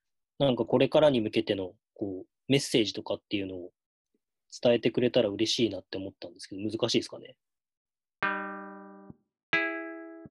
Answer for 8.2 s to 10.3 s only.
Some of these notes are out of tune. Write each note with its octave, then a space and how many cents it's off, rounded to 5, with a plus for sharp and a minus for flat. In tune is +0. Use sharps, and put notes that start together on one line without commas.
G3 +0 D#4 -35
E4 +0 G#4 -20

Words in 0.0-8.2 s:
なんかこれからに向けての、こう、メッセージとかっていうのを伝えてくれたら嬉しいなって思ったんですけど、難しいですかね？